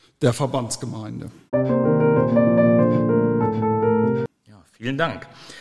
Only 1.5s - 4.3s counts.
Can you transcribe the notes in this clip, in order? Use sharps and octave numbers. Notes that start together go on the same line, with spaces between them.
C3 D5
A#3 C5
D#3 A#4
C3 A#4
A#2 C5
A#3 D5
F3
D5
A#2
D3 C5
D3
A3 A#4
A3
A2 A4
A2
A4
A3
A3 A#4
C3